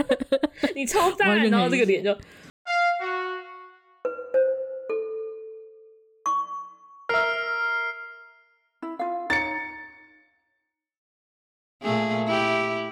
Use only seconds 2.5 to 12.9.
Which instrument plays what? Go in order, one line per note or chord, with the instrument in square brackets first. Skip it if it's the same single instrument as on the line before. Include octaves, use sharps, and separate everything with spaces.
[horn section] F5
F#4
[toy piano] B4
C5
A4
C#6
[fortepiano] A#4 E5 [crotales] F6 C7
[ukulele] E4
F4 F5
[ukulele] D#4 C#5 [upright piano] A6 C#7
[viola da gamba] A#2 A3 G#4
E4 G4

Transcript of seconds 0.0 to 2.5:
你超赞，然后这个脸就。